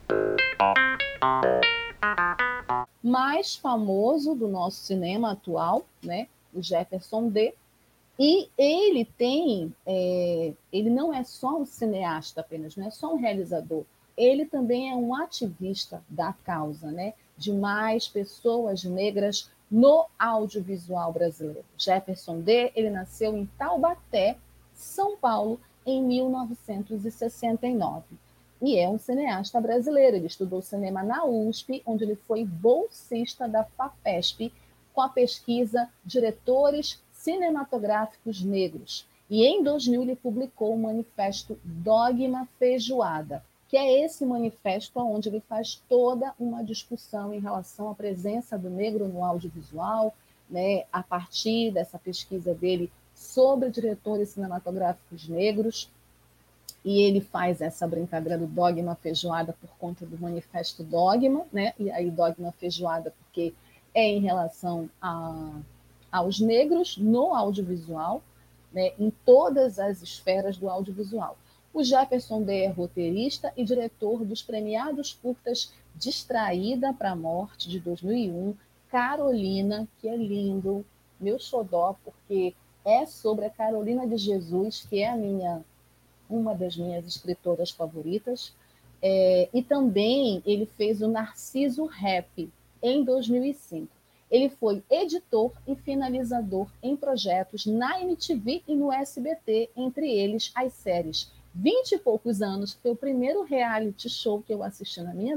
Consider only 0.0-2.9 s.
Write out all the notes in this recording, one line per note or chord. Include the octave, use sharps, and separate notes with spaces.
G#1
C5
G2
C4
C#5
C3
B1
A#4
G#3
F3
B3
B2